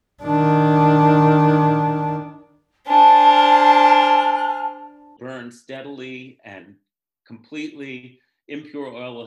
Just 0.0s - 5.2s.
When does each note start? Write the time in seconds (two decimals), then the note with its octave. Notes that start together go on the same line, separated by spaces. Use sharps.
0.22 D#3 D4
2.87 D4 C5 G#5 A5 F6